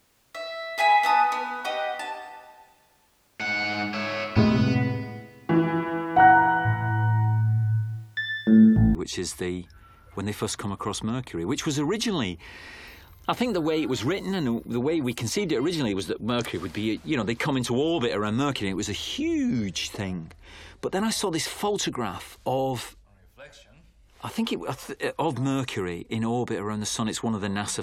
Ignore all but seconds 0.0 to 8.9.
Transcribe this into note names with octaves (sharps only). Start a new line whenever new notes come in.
E5
G#4 E5 G#5 B5
B3 A5 D#6
B3
G4 D#5 F#5
A5
G#2 F#5
C#5 E5
A2 C3 G#3 B3
E3
F#5 A#5 F#6
A2
A6
A2
A1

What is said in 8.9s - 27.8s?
which is the when they first come across Mercury, which was originally. I think the way it was written and the way we conceived it originally was that Mercury would be, you know, they'd come into orbit around Mercury. And it was a huge thing. But then I saw this photograph of I think it of Mercury in orbit around the sun. It's one of the NASA